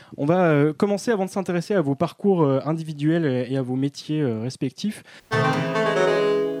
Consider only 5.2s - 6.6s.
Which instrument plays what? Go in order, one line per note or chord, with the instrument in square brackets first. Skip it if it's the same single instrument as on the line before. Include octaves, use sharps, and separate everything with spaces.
[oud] C3 D#3 [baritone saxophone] A3
[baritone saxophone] C4
[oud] C#3 E3
[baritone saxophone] A3
G#3
F#3
G#3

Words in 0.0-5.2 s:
On va euh, commencer avant de s'intéresser à vos parcours euh, individuels et à vos métiers euh, respectifs.